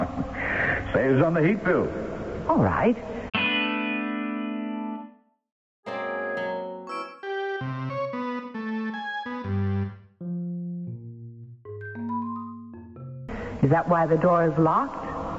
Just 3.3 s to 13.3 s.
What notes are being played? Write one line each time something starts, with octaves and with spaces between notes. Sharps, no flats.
A3 B3 D4 B4
F#2 G#3 A#3 C4 G#4 D5
F#3
E3 F#3 C#4 C#6 E6 D7
G4
C3
C#5
B3
A3
G#5
B3
G2
F3
A#2
G#2
G6
A#3
B5
C6
D#6
F2
C3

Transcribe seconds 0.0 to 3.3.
Saves on the heat bill. All right.